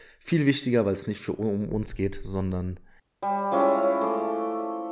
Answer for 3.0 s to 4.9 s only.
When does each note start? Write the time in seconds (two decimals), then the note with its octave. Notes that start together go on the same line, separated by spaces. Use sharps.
3.22 G3
3.52 F3 G#3 C#4 E4
4.01 A3 D6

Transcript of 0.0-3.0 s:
viel wichtiger, weil es nicht für um uns geht, sondern